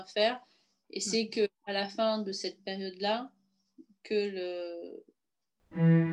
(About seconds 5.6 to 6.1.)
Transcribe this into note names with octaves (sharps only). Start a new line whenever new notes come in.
E3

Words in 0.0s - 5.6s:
faire. Et c'est que à la fin de cette période-là que le